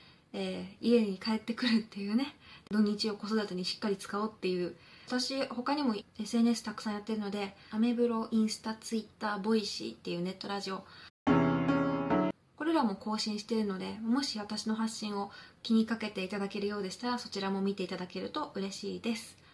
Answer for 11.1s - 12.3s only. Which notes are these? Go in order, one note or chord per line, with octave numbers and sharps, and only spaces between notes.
E2 C3 E3 C#4
C#4
D3 F#3 E4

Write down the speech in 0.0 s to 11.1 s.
えー家に帰ってくるっていうね、土日を子育てにしっかり使おうっていう、私他にも SNS たくさんやってるので、アメブロ、インスタ、ツイッター、ボイシーっていうネットラジオ、